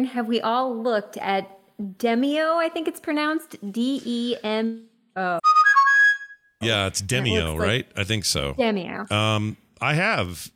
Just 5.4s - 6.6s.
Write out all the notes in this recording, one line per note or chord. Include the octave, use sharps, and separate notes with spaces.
D#6
D#6
G#6
C#6
G#6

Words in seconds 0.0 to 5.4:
have we all looked at Demeo? I think it's pronounced D E M O.